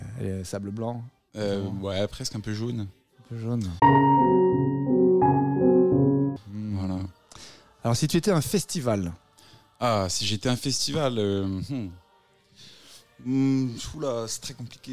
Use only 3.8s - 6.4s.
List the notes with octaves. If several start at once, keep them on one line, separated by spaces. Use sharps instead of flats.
C#3 A#5
F#3 C4
C#3
F#3 C4
C#3 G#5
F#3 C4
C#3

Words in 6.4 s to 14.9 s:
Hmm. Voilà. Alors si tu étais un festival, Ah, si j'étais un festival. Euh, hmm. Hmm, oula, c'est très compliqué.